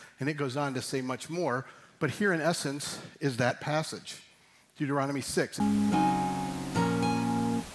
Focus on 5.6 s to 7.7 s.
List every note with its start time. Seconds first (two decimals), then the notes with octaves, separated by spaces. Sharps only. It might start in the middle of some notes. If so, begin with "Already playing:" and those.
Already playing: G#2 G#3 C#4
5.91 C#3 F#3 C4 D#4 G#5
6.75 A#2 F3 A#3 C#4 A#5
7.02 G#5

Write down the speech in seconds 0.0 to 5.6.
And it goes on to say much more, but here in essence is that passage. Deuteronomy 6.